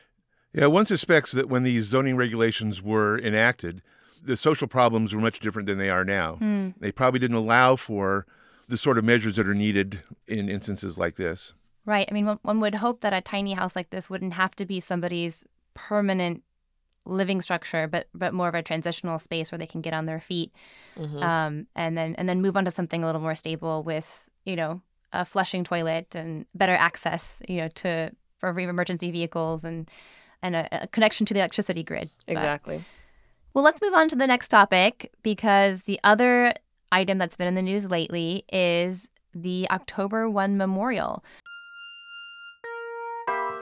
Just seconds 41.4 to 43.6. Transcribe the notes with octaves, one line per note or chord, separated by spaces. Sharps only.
F6
A#4
A#3 G4 C5 E5 B5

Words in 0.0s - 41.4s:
Yeah, one suspects that when these zoning regulations were enacted, the social problems were much different than they are now. Hmm. They probably didn't allow for the sort of measures that are needed in instances like this. Right. I mean, one, one would hope that a tiny house like this wouldn't have to be somebody's permanent living structure, but but more of a transitional space where they can get on their feet, mm-hmm. um, and then and then move on to something a little more stable with you know a flushing toilet and better access, you know, to for emergency vehicles and and a, a connection to the electricity grid. Exactly. But, well, let's move on to the next topic because the other item that's been in the news lately is the October 1 memorial.